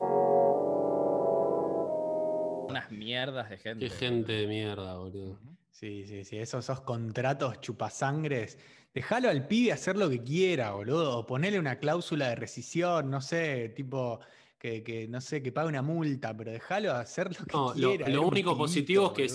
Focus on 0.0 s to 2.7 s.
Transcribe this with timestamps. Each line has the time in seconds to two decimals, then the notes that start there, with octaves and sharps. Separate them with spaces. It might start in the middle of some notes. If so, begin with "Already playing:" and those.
Already playing: E2 C#3 F#3 A#3 C#4
0.52 G#1 F#2 C#3 E3 G3 D4
1.19 E4
1.86 E2 C3 F3 D#4